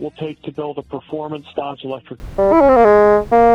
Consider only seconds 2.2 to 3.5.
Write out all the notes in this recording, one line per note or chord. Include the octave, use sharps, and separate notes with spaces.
G3
E4
C#4
C4
A#3
G#3
A#3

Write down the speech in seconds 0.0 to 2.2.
will take to build a performance Dodge electric